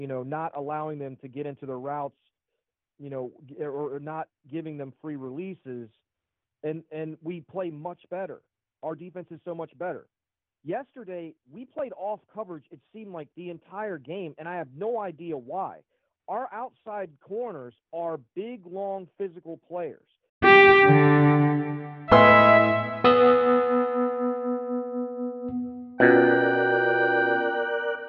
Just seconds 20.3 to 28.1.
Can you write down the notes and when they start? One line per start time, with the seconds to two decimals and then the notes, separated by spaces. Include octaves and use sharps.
20.44 G4
20.86 D3
22.11 A2 G#3 B3 E4 G#4 E5 C6 E6
23.04 B3 D#6 E6
26.00 B2 B3 C#4 F4 A#4 D5 G5 F#6